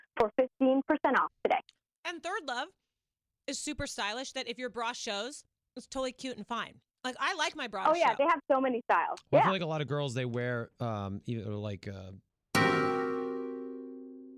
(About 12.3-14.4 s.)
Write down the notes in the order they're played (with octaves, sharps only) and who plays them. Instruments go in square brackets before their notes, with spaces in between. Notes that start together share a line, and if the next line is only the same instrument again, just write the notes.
[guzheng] C4 F#4 G4 A#4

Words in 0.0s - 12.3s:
for 15% off today. And Third Love is super stylish. That if your bra shows, it's totally cute and fine. Like I like my bra. Oh, yeah, show. they have so many styles. Well, I yeah. feel like a lot of girls they wear um either like uh,